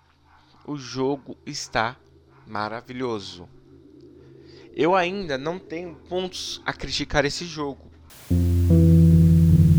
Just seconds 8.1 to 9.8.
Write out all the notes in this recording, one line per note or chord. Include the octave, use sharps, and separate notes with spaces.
F2
E3
G1
G1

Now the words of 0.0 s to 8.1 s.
O jogo está maravilhoso. Eu ainda não tenho pontos a criticar esse jogo,